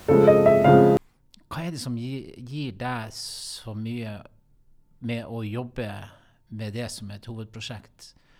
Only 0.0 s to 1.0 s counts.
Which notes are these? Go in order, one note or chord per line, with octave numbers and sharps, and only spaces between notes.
C#3 F3 G#3 A4
D#5
E5
C#3 F3 G#3 F5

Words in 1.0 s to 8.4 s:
hva er det som gir, gir, deg så mye med å jobbe med det som et hovedprosjekt?